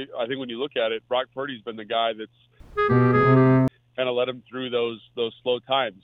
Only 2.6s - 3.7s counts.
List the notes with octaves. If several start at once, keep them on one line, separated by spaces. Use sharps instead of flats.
G#4
B2 G4
G#4
C3
G4